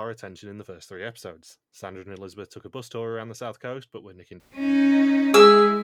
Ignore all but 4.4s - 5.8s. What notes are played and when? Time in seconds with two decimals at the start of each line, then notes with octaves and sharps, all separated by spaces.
4.55 C#4 D#4
5.34 G#3 E4 G#4 E6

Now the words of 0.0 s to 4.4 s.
our attention in the first three episodes. Sandra and Elizabeth took a bus tour around the south coast, but were Nick and